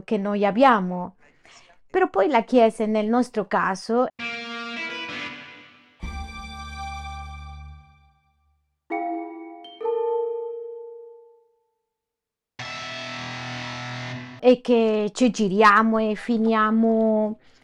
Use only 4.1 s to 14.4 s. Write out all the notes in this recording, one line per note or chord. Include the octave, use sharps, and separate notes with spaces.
A#3
E4
B4
D3 B3
D2 G5 D6
E4 F4 G#4 F5 G5 C#7
G7
A4 A#4 A5
B2 E5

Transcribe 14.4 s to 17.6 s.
è che ci giriamo e finiamo